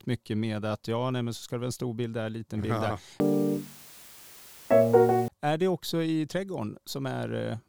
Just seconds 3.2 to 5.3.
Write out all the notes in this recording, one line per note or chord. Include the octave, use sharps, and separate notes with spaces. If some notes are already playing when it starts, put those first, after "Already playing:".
Already playing: D3 G3 A#3
A#2 A#3 C#5 E5
F#4 A#4
F#4